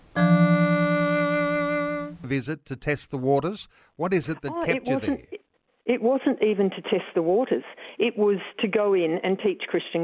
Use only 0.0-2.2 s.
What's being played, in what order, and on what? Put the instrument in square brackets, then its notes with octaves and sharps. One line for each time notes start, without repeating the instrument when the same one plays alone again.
[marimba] E3 F3 [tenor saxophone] D4